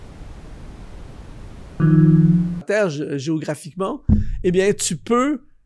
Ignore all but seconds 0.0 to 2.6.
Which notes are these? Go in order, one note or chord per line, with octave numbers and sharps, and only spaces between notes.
D#3 F3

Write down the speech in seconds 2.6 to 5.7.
Terre géographiquement, eh bien, tu peux